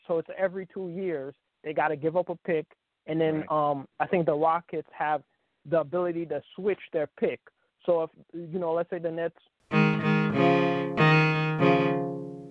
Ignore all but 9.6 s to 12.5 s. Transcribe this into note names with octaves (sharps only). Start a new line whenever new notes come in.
D#3 G#3
D#3 G#3
C#3 F3
D#3
C#3 F3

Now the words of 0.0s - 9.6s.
So it's every two years they got to give up a pick, and then Right. um I think the Rockets have the ability to switch their pick. So if you know, let's say the Nets